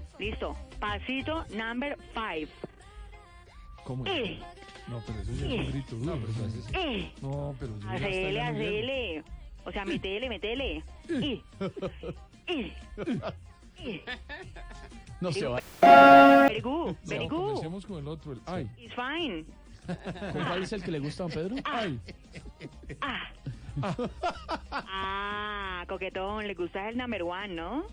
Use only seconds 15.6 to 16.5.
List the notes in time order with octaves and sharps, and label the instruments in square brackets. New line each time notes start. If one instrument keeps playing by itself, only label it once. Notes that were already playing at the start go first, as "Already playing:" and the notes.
[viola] C#4 [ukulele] F5